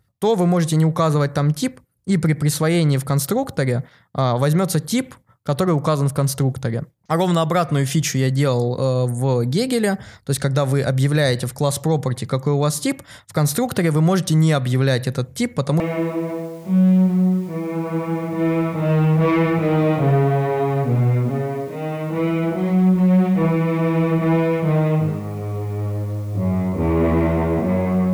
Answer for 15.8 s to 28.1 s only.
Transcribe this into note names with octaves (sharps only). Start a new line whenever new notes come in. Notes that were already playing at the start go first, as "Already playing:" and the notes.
Already playing: E3
F#3
F#3
E3
E3
D#3
E3
D#3
C#3
B2
C#3
D#3
E3
F#3
F#3
E3
E3
D#3
G#2
F#2
E2
F#2